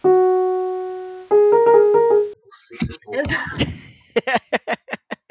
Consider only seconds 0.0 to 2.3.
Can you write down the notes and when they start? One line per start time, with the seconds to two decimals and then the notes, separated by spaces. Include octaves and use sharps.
0.04 F#4
1.31 G#4
1.52 A#4
1.66 A#4
1.73 G#4
1.94 A#4
2.10 G#4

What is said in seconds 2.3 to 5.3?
Você, seu povo.